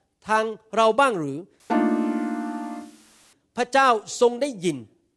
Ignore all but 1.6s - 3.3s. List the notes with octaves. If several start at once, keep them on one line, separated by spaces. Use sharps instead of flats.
A3 A#3 D4 D#4 F4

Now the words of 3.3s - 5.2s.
พระเจ้าทรงได้ยิน